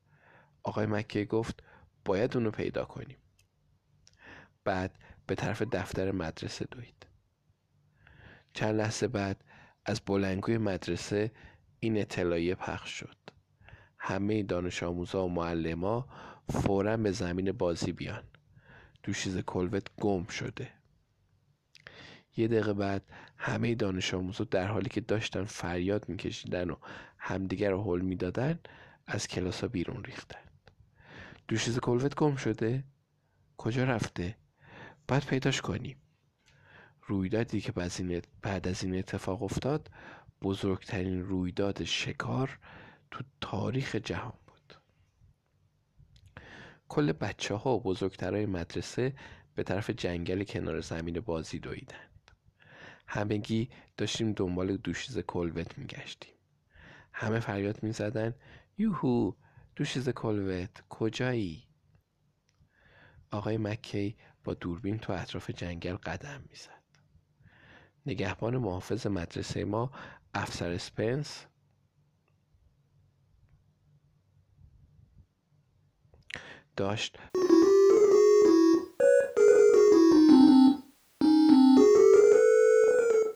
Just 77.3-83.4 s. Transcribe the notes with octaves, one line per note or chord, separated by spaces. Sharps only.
F#4
F4
E4 F#4
F4 G4
A4
G#4
G4
F#4 G#4
E4 F#4
B4 C#5
G#4 A#4
B4
G#4 A#4
F#4 G#4
E4 F#4
D#4 F4
C4 D4
D#4
C4 D4
C#4 D#4
C4 D4
F#4 G#4
G4 A4
G#4 A#4
A#4
A4 B4
B4
A#4
A4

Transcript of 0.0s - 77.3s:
آقای مکه گفت باید اونو پیدا کنیم. بعد به طرف دفتر مدرسه دوید. چند لحظه بعد از بلنگوی مدرسه این اطلاعیه پخش شد. همه دانش آموزا و معلما فورا به زمین بازی بیان. دوشیز کلوت گم شده. یه دقیقه بعد همه دانش آموزا در حالی که داشتن فریاد میکشیدن و همدیگر رو حل می‌دادن از کلاس ها بیرون ریختن. دوشیز کلوت گم شده؟ کجا رفته؟ باید پیداش کنیم. رویدادی که بعد از این اتفاق افتاد بزرگترین رویداد شکار تو تاریخ جهان بود. کل بچه ها و بزرگترهای مدرسه به طرف جنگل کنار زمین بازی دویدند. همگی داشتیم دنبال دوشیز کلوت میگشتیم. همه فریاد می‌زدن یوهو دوشیز کلوت کجایی؟ آقای مکی با دوربین تو اطراف جنگل قدم می‌زد. نگهبان محافظ مدرسه ما افسر اسپنس داشت